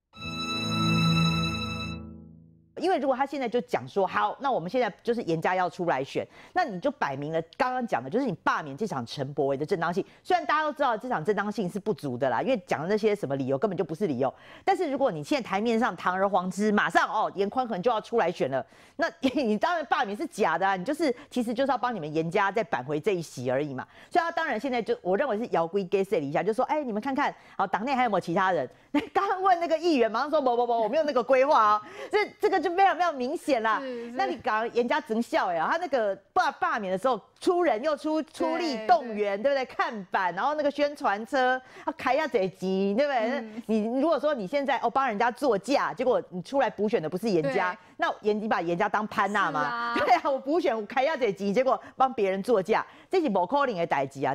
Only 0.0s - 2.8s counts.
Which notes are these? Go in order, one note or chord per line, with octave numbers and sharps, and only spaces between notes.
E2 A2 E3 E6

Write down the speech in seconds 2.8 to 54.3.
因为如果他现在就讲说好，那我们现在。就是严家要出来选，那你就摆明了刚刚讲的，就是你罢免这场陈柏惟的正当性。虽然大家都知道这场正当性是不足的啦，因为讲的那些什么理由根本就不是理由。但是如果你现在台面上堂而皇之，马上哦严宽恒就要出来选了，那你当然罢免是假的啊，你就是其实就是要帮你们严家再扳回这一席而已嘛。所以他当然现在就我认为是摇柜 get 一下，就说哎你们看看，好党内还有没有其他人？那刚刚问那个议员，马上说不不不，我没有那个规划啊，这这个就非常非常明显啦。那你刚颜家真笑哎，他那个罢罢免的时候。出人又出出力动员，对不对？看板，然后那个宣传车，他开一下这集，对不对？嗯、你如果说你现在哦帮人家作价，结果你出来补选的不是人家，那严你把严家当潘娜吗？啊 对啊，我补选我开一下这集，结果帮别人作价，这是不可能的代志啊。